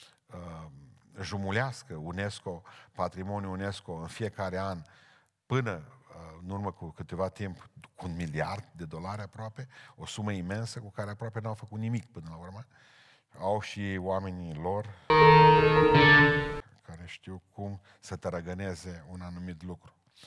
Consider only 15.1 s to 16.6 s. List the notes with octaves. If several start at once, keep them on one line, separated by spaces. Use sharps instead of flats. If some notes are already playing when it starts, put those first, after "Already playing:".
Already playing: D#3 A#4
A4
A#4
A4
A#4
D3 A4